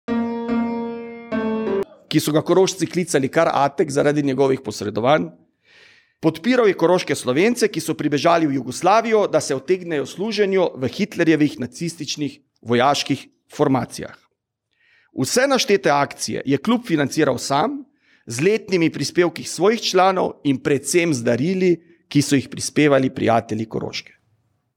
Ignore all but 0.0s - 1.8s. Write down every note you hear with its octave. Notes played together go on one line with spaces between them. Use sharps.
A#3
A#3
A3
G3